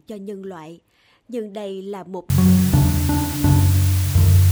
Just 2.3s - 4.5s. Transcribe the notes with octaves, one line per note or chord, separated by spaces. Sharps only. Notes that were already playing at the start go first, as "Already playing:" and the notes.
Already playing: F#2 C#3
F#3
E2 C#3 D4
D4
F#2 C#3 D4
F#2 D3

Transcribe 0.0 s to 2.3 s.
cho nhân loại, nhưng đây là một